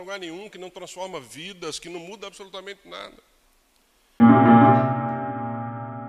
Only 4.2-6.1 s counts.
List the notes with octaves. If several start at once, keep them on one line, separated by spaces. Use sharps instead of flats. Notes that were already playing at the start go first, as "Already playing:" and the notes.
Already playing: A#2
C3
A#2
C3